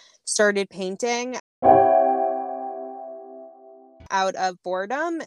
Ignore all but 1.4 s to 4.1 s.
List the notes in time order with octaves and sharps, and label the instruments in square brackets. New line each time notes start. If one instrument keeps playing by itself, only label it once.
[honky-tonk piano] C4 E4 G4 C#5 F#5 G5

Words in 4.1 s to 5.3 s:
out of boredom